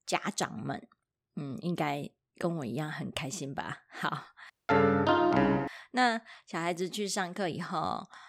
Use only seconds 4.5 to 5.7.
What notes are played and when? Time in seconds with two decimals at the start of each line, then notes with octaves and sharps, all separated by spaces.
4.69 G2 C#3 A4 F5
5.07 D#4 F4
5.33 C2 C#3